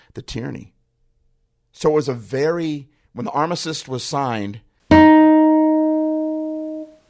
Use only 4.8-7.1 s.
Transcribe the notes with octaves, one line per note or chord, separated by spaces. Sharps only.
D#4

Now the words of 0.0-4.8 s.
the tyranny. So it was a very, when the armistice was signed